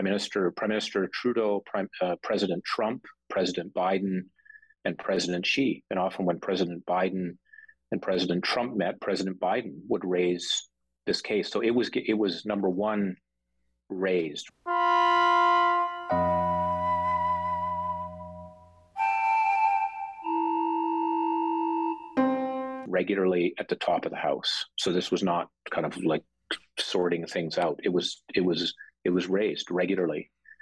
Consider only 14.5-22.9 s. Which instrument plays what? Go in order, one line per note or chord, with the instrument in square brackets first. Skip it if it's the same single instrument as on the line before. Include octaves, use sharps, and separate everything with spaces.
[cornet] F4 [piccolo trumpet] B5
[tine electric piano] F2 D#5 F#5 [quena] B5
[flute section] G5 A5
[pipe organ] E4 A5 A#5
[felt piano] C4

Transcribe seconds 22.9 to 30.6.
regularly at the top of the house. So this was not kind of like sorting things out. It was it was it was raised regularly.